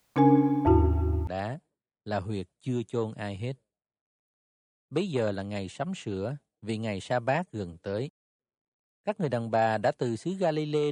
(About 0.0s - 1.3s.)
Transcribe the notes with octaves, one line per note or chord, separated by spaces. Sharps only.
C#3 C#4 D4 A#4 G#5
D#2 G#2 E4 F#4